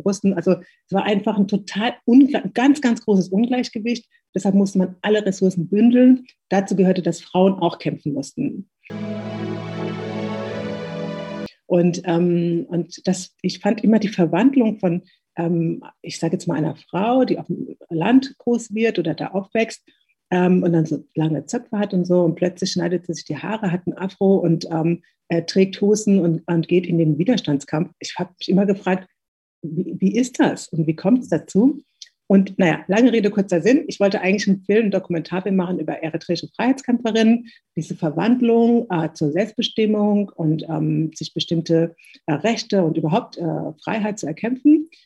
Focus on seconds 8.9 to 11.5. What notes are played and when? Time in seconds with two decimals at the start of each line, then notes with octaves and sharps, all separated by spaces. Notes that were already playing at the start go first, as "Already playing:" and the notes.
Already playing: A2 E3 G#3 E4
9.20 F#4
9.60 F#4 A4
10.01 A4 C#5
10.43 F#2 E3 G#3 B4 D5